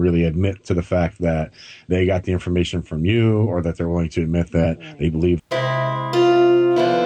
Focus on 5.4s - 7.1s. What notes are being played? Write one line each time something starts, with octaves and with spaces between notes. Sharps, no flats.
C3 G#3 C4 E4
F4
D3 F3 B3 E4